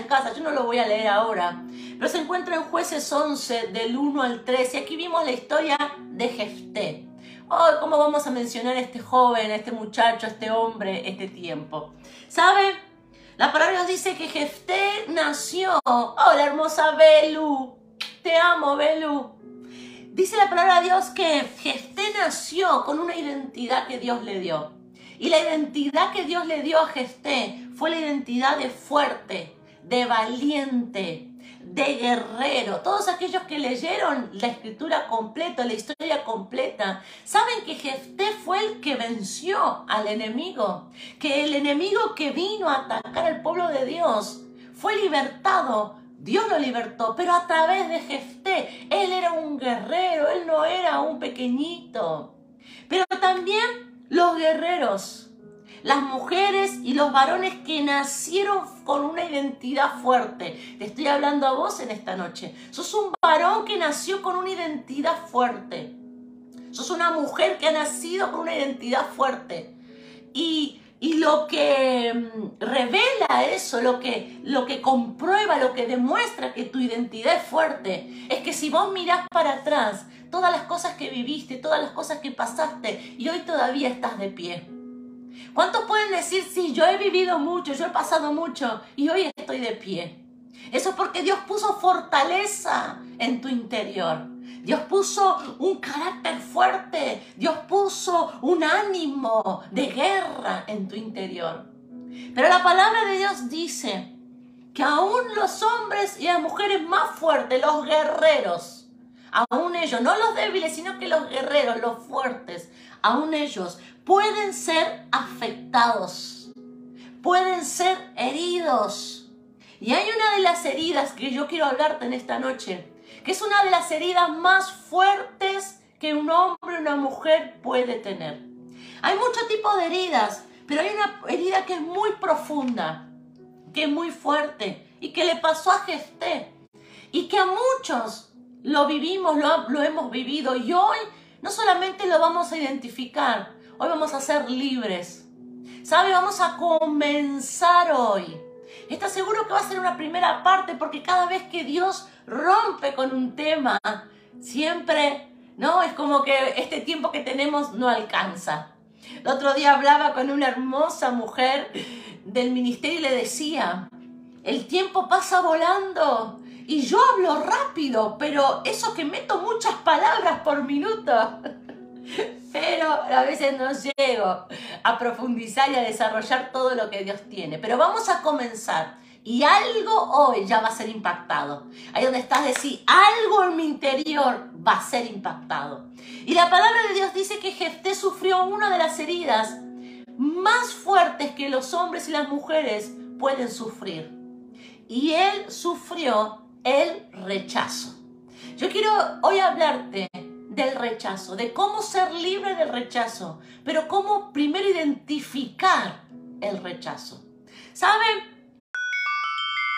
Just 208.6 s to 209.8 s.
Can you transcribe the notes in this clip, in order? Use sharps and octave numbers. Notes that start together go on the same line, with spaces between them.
F#6
C#7
D6
E6
G7
C7